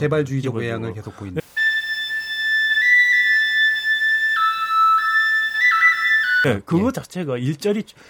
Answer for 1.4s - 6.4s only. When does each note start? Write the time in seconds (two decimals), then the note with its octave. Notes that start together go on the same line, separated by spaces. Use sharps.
1.57 A6
2.70 A6
2.82 B6
3.13 A6
3.74 A6
4.36 E6
4.98 A6
5.54 A6
5.61 B6
5.71 E6
5.81 B6
5.92 A6
6.24 F#6